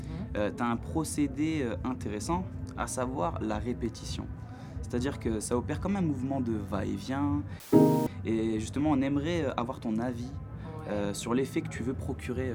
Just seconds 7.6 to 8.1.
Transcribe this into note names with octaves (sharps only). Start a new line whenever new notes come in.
C3 D#3 A#3 D#4 G#4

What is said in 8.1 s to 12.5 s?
Et justement, on aimerait euh, avoir ton avis euh, sur l'effet que tu veux procurer.